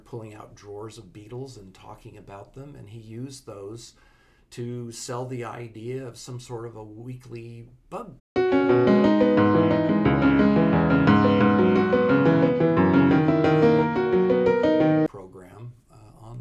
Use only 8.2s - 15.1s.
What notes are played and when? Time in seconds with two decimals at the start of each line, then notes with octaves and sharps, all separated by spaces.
8.36 F#4
8.52 C#4
8.69 B2
8.87 G#3
9.04 D#4
9.20 B3
9.37 G#2
9.54 E3
9.71 D#4
9.89 G#3
10.05 C#2
10.22 C#3
10.39 G#3
10.56 E3
10.73 E2
10.90 C#3
11.07 G#2
11.24 B3
11.41 G#2
11.59 F#3
11.76 F#4
11.93 B3
12.09 C#3
12.25 E3
12.42 B3
12.60 E3
12.77 F#2
12.94 C#3
13.11 D#3
13.28 E4
13.44 D#3
13.62 A#3
13.79 A#4
13.96 F#4
14.12 F#3
14.30 B3
14.46 A#4
14.63 D#4
14.80 D#3